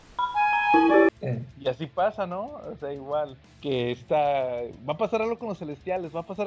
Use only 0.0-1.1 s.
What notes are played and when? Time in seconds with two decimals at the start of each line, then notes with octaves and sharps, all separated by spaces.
0.19 B5
0.35 G#5
0.53 A#5
0.74 E4 A5
0.90 E4 G4 D5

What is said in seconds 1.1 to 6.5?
Eh, Y así pasa, ¿no? O sea, igual que está, va a pasar algo con los celestiales, va a pasar